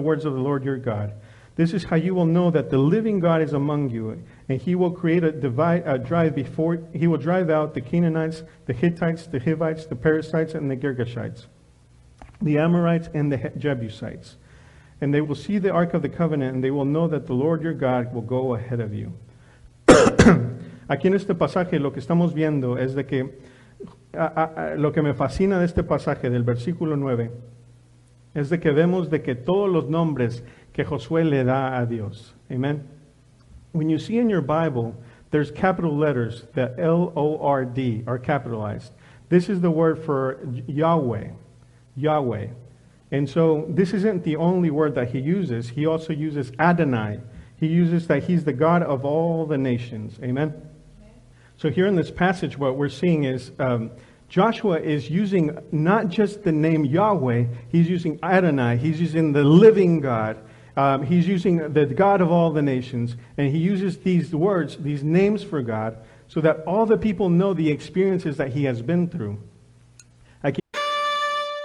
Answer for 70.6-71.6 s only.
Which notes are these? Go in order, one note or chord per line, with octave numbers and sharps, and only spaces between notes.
D5